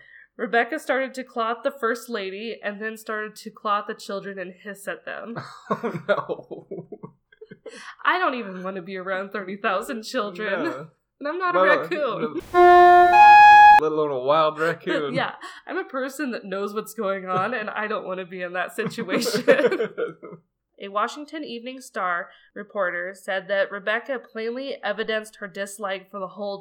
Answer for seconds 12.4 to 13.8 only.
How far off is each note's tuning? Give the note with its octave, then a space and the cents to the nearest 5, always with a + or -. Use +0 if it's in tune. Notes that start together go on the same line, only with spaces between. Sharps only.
F4 +25
G#5 +10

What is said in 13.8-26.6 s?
let alone a wild raccoon. yeah, I'm a person that knows what's going on, and I don't want to be in that situation. A Washington Evening Star reporter said that Rebecca plainly evidenced her dislike for the whole